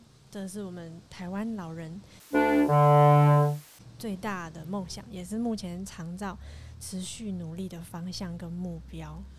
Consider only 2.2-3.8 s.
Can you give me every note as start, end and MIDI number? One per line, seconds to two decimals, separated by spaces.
2.33 2.62 38
2.33 2.62 62
2.69 3.53 50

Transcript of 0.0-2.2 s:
这是我们台湾老人